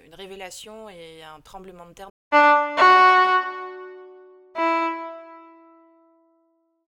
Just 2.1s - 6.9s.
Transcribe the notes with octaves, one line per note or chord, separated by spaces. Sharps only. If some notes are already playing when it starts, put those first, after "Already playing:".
D4
F#4
E4